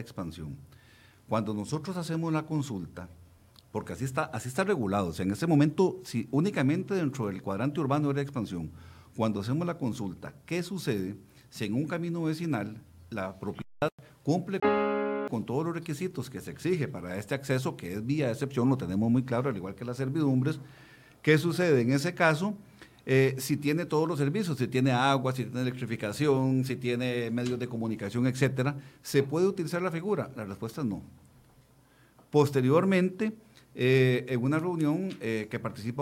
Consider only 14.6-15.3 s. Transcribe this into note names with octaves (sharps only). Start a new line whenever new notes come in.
G#3 C#4 G#4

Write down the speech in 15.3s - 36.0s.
con todos los requisitos que se exige para este acceso, que es vía excepción, lo tenemos muy claro, al igual que las servidumbres. ¿Qué sucede en ese caso? Eh, si tiene todos los servicios, si tiene agua, si tiene electrificación, si tiene medios de comunicación, etcétera, ¿se puede utilizar la figura? La respuesta es no. Posteriormente, eh, en una reunión eh, que participa